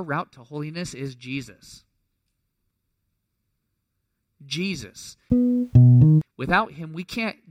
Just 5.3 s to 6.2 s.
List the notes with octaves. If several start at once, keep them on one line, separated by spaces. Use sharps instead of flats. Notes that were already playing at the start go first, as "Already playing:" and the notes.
B3
B2
D#3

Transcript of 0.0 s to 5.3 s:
route to holiness is Jesus. Jesus.